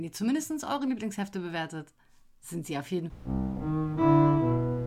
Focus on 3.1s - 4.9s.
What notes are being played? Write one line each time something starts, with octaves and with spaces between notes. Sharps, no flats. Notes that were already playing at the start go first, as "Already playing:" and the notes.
C2
D#3
D3 E4
B2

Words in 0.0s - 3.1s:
ihr zumindest eure Lieblingshefte bewertet, sind sie auf jeden